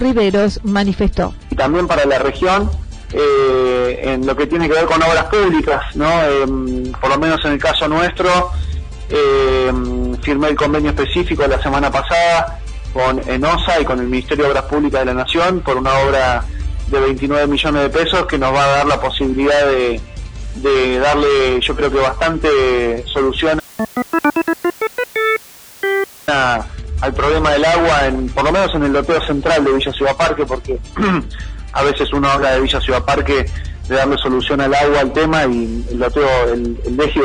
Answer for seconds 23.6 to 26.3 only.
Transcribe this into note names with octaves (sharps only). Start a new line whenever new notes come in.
A3
B3
E4
D4
E4
E4
F4
A4
B4
A4
G4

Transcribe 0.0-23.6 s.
Riveros manifestó. Y también para la región, eh, en lo que tiene que ver con obras públicas, ¿no? Em, por lo menos en el caso nuestro, em, firmé el convenio específico la semana pasada con ENOSA y con el Ministerio de Obras Públicas de la Nación por una obra de 29 millones de pesos que nos va a dar la posibilidad de, darle, yo creo que bastante solución